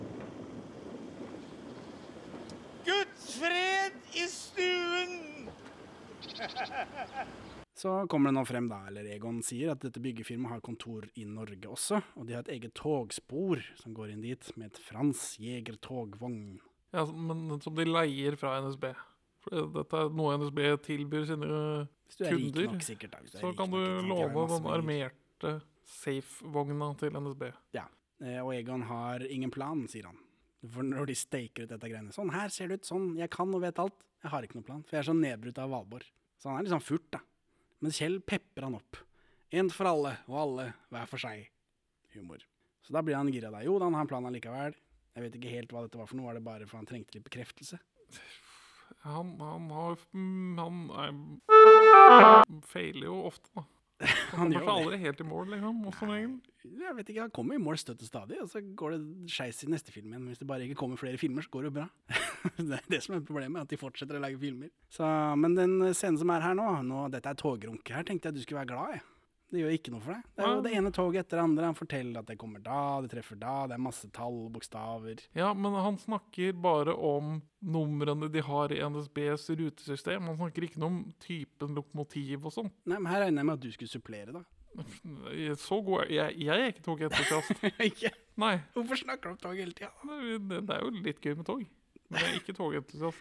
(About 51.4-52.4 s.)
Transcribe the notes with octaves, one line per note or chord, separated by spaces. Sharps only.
A4
A4
A4
G4
B3
G3
A3